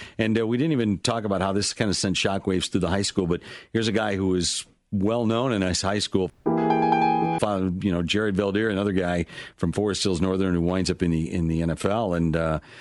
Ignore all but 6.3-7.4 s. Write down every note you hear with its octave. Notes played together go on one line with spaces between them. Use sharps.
E3 A#3 E4 G4
G#4
G5
G#5
G5
G#5
E3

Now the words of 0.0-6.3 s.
And uh, we didn't even talk about how this kind of sent shockwaves through the high school, but here's a guy who was well known in his high school.